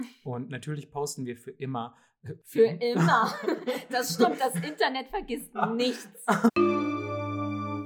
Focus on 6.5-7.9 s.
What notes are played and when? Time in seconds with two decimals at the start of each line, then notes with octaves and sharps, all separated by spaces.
6.56 G#2 D4 F4 D6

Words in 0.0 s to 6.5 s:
Und natürlich posten wir für immer. Äh, für immer. Das stimmt, das Internet vergisst nichts.